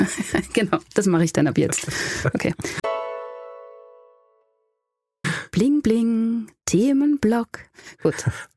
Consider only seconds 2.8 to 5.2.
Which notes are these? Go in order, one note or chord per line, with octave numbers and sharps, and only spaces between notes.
A4 B4 C#5 E5